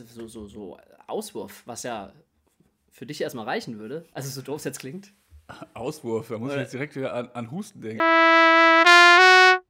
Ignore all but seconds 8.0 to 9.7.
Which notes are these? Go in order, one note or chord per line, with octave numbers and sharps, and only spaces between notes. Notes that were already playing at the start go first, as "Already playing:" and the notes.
Already playing: E4
F4
F#4